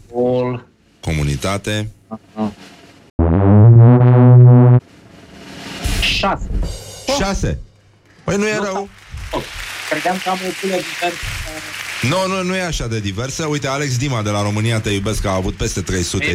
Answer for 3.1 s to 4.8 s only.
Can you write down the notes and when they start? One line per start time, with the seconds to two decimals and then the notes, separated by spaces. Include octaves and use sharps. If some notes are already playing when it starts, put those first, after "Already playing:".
3.19 E2
3.36 G2
3.52 G#2
3.64 A#2
3.75 A#2
3.87 B2
4.00 B2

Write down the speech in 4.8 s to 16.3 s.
șase. Șase. Păi nu e rău. Oh, Credeam că am o pulă diversă. Nu, nu, nu e așa de diversă. Uite, Alex Dima de la România Te iubesc că a avut peste 300, Bine.